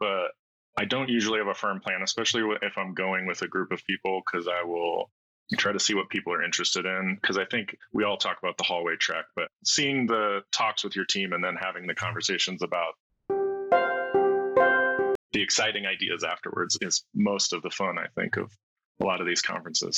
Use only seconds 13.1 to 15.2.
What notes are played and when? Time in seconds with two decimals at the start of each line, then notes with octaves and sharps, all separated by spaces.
13.30 G4
13.72 C5 F5
14.14 G4
14.57 C5 F5
14.99 G4